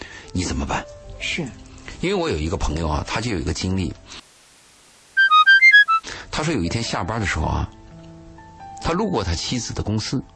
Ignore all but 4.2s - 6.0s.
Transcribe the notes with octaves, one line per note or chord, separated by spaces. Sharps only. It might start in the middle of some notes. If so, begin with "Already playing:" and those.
G6
D#6
G6
C7
G#6
E6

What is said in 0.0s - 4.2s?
你怎么办？是，因为我有一个朋友啊，他就有一个经历，